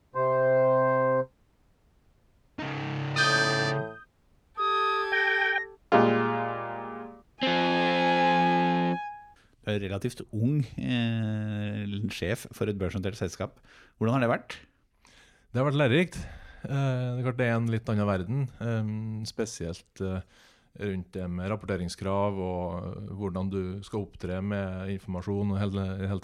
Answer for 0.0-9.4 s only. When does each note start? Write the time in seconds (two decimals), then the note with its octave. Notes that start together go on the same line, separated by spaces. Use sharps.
0.15 C3 C5
2.59 C#3 D#4
3.16 A2 D5 D#6 G6
4.58 G4 A4 D#6 G#6
5.12 G5 A#6
5.92 A#2 G3 G#3 F4
7.43 F3 C4 G#5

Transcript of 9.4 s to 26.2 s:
du er relativt ung eh, sjef for et børsnotert selskap. Hvordan har det vært? Det har vært lærerikt. Eh, Det er klart det er en litt annen verden, eh, spesielt eh, rundt det med rapporteringskrav og eh, hvordan du skal opptre med informasjon i det hele